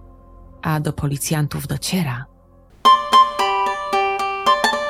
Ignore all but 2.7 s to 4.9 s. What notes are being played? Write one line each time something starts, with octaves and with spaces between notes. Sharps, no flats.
D5 C6
D5 C6
G4 B5
D5
G4
G4
D5 C6
A5
D5